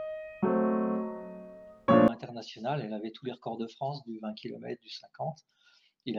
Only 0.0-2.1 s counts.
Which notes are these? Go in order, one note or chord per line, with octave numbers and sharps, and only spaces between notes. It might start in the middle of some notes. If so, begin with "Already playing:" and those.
Already playing: D#5
F#3 A3 C4
A#2 F3 A3 D4 C#5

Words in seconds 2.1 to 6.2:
international. Il avait tous les records de France, du 20 km, du 50. Il